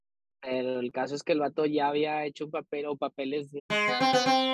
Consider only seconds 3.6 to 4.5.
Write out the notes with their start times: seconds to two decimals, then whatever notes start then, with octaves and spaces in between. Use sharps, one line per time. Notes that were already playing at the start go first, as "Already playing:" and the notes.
3.70 G#3
3.88 B3
4.00 C4
4.13 B3
4.26 C4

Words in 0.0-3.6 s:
Pero el caso es que el vato ya había hecho un papel o papeles de